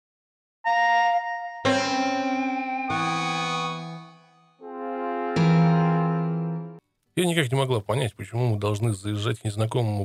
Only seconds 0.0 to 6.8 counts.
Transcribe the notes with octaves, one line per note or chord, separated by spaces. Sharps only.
F5 A#5
C4 C#4 B4 G5
E3 B3 C#6 D#6
C4 F4 G#4
E3 A#4